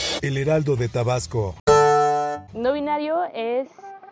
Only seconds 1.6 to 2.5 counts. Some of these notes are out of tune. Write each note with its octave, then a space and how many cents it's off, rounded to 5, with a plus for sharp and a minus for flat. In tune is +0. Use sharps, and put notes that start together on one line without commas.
D3 +0 A4 +0